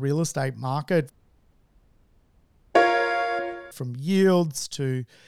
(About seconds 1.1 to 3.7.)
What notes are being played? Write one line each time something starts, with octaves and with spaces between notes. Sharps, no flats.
F4 A#4 C#5 F5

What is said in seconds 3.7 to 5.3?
from yields to